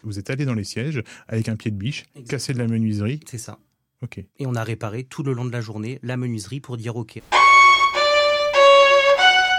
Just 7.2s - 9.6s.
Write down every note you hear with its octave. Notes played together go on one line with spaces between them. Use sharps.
C#6
D5
C#5
F#5